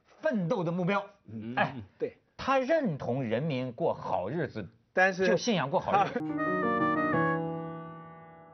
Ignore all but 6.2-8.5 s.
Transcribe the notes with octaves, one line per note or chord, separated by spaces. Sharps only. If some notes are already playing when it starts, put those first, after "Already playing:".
Already playing: D#3
D4
D#5
F#3
A#3 D5
D#3 D5
D4 D#5
E3 C#5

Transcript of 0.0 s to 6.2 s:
奋斗的目标。哎，对，他认同人民过好日子，但是就信仰过好日子。